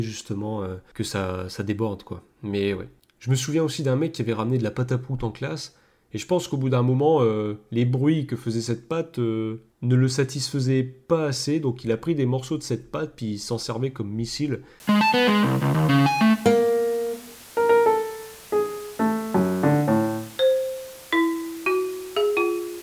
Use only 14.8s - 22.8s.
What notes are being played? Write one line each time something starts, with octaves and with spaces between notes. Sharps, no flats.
G#3
A5
B3
G#3
C2
C#2
D#2
C#3
G#5
A3
A#3
A#4
A#4
A4
G#4
A3
F#2
D3
A2
C5
E4
F#4
G#4
F4